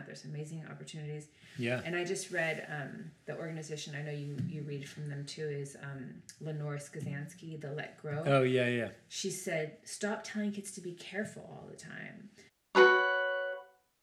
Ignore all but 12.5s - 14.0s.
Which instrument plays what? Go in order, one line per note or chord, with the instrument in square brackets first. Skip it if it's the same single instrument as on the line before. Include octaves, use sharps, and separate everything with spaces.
[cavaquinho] F#4 G#4 B4 C#5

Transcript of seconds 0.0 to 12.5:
There's amazing opportunities. Yeah. And I just read um, the organization. I know you you read from them too. Is um, Lenore Skenazy, the Let Grow Oh yeah, yeah. she said, stop telling kids to be careful all the time.